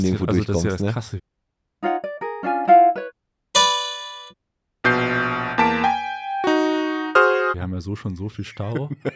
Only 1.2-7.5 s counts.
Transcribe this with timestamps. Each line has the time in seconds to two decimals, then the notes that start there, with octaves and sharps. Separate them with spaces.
1.83 D#4 F4 C#5 F#5
2.04 D5
2.21 G#4 A#4
2.43 C#4 D4 F4 G#5
2.67 E4 F4 F5 F#5
2.96 B4 C#5
3.55 B4 D5 B5
4.84 A#1 B2 G6 C7
5.58 E2 A#3 A5 B6 D7
5.84 G5 G#5
6.44 D#4 F#4
7.15 F#4 G#4 C5 D#6 F6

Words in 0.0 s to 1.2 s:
nirgendwo ist- also das ist ja durchkommst. das ne? Krasse.